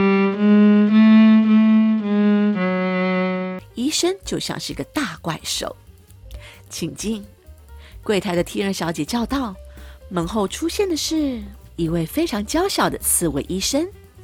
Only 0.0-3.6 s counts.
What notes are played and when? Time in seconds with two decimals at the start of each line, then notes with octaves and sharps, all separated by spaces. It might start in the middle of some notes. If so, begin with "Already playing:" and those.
Already playing: G3
0.38 G#3
0.92 A3
1.47 A3
2.03 G#3
2.58 F#3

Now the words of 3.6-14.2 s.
医生就像是个大怪兽。请进，柜台的天儿小姐叫道。门后出现的是一位非常娇小的刺猬医生。